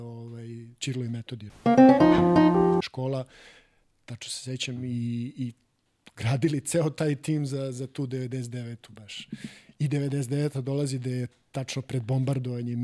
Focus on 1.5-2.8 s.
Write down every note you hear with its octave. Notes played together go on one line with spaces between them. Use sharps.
A#3
C4
C#4
F3 D#4
F3
F3 D#4
G4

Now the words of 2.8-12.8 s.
škola, tačno se sećam i, i gradili ceo taj tim za, za tu 99-u baš. I 99-a dolazi da je tačno pred bombardovanjem